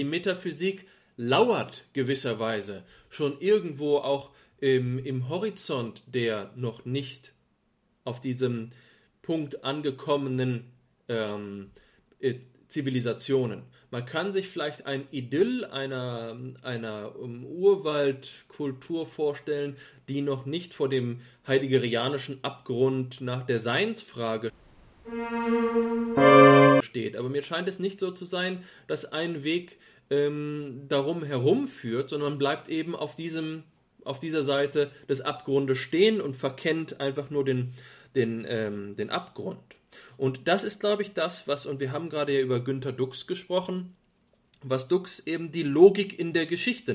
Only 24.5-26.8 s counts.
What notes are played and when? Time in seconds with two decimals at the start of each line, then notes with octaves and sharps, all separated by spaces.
25.08 A#3
26.17 C#3 C5 D5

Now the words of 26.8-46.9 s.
steht. Aber mir scheint es nicht so zu sein, dass ein Weg ähm, darum herumführt, sondern bleibt eben auf diesem auf dieser Seite des Abgrundes stehen und verkennt einfach nur den, den, ähm, den Abgrund. Und das ist, glaube ich, das, was, und wir haben gerade ja über Günter Dux gesprochen, was Dux eben die Logik in der Geschichte